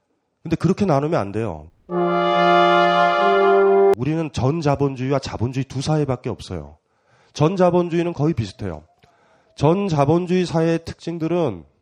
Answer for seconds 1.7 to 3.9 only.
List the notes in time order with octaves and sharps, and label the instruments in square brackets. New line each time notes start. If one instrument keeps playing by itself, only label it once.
[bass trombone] F3 [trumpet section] F4 G#4 D5
[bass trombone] F3
G3
[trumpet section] F4